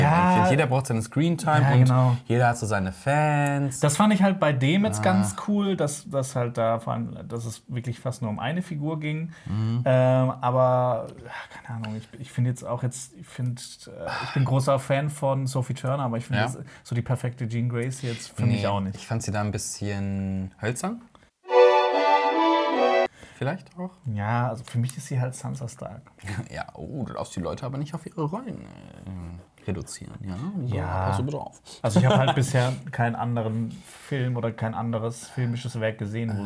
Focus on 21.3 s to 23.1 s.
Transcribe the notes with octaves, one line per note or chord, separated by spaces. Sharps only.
F#4 B4 D5 A5
D4 G4 B4 E5 A5
E4 A4 D5
B3 F#4 C#5 E5 G5